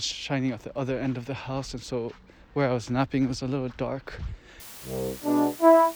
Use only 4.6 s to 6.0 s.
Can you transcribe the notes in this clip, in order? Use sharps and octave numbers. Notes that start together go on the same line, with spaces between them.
C2
B2 G#3 B3 D4
E4